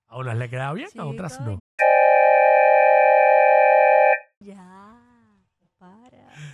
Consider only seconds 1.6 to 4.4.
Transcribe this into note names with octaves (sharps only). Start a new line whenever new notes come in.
C5 D5 D#5 G5 G#5